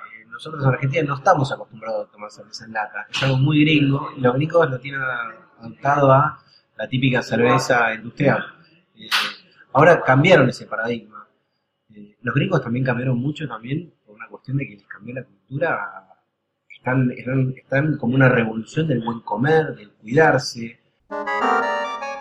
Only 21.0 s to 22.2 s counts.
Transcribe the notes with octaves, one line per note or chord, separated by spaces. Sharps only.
G#3 D4
G#4 C#5 B5
A3 B3 C4 G4 A#4 F6
D5 A#5
D6
C#5 G#5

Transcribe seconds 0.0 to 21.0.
Nosotros en Argentina no estamos acostumbrados a tomar cerveza en lata. Es algo muy gringo y los gringos lo tienen adaptado a la típica cerveza industrial. Eh, ahora cambiaron ese paradigma. Eh, los gringos también cambiaron mucho también por una cuestión de que les cambió la cultura. Están, están, están como una revolución del buen comer, del cuidarse,